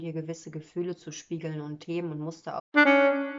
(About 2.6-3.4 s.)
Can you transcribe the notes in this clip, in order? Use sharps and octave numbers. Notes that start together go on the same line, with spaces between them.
D4
C#4